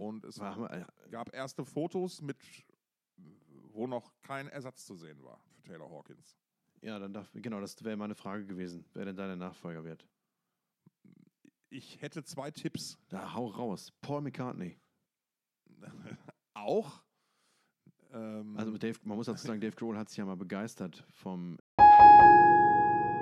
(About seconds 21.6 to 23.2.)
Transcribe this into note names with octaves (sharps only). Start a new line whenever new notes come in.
G#5
G#5
G#5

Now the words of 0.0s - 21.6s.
Und es wir- gab erste Fotos mit, wo noch kein Ersatz zu sehen war für Taylor Hawkins. ja, dann darf, genau, das wäre meine Frage gewesen, wer denn deine Nachfolger wird. Ich hätte zwei Tipps. Da hau raus. Paul McCartney. Auch. Ähm, Also Dave, man muss dazu sagen, Dave Grohl hat sich ja mal begeistert vom